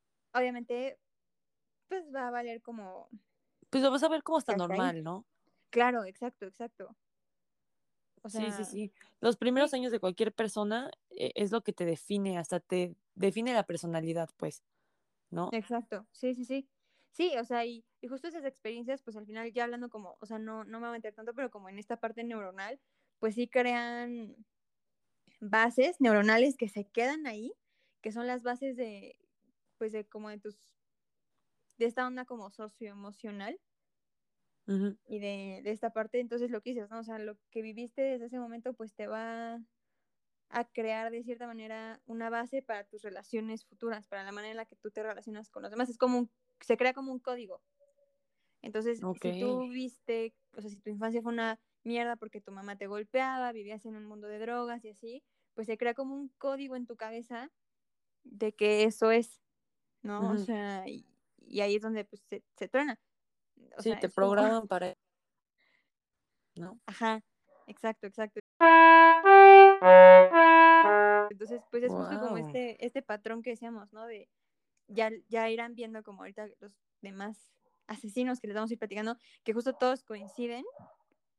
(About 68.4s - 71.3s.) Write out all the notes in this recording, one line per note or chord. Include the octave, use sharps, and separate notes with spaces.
E4
G4
F#3
E4
G#3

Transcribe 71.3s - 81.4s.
Entonces, pues es justo como este, este patrón que decíamos, ¿no? De ya, ya irán viendo como ahorita los demás asesinos que les vamos a ir platicando, que justo todos coinciden